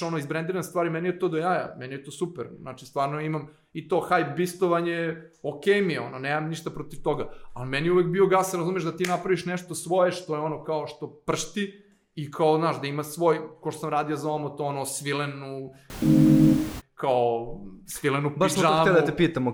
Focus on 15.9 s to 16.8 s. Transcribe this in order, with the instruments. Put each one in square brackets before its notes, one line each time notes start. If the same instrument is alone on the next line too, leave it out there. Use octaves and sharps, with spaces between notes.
[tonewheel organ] D3 D#3 A3 C4 D#4